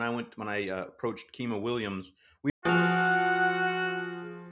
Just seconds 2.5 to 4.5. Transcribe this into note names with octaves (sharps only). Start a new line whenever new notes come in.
F3 F#4 G#4 F#5 F6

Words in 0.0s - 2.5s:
I went when I uh, approached Kimo Williams, we